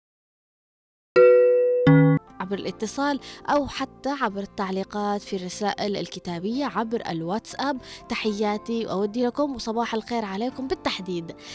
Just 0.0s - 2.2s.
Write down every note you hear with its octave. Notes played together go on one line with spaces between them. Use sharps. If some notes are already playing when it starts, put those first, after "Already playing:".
F#4 B4
D#3 C#4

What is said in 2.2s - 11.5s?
عبر الاتصال أو حتى عبر التعليقات في الرسائل الكتابية عبر الواتساب. تحياتي وأودي لكم وصباح الخير عليكم بالتحديد.